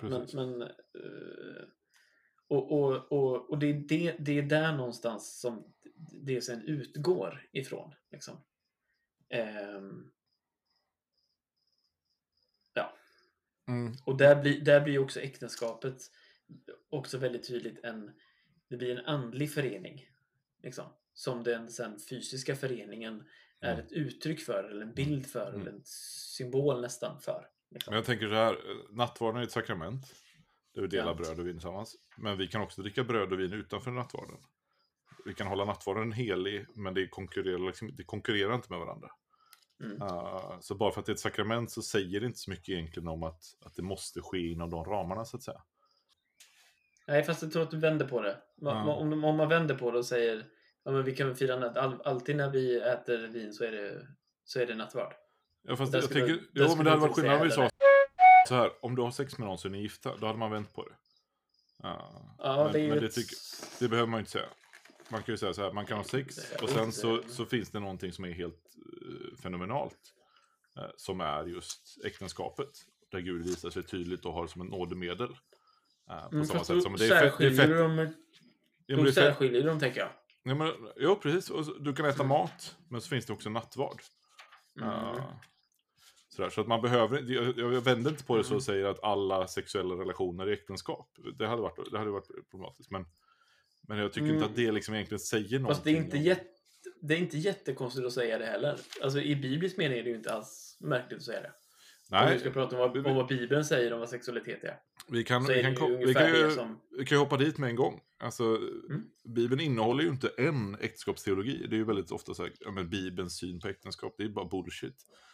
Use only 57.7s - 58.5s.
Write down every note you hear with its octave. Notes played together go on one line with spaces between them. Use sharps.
C#5
F#5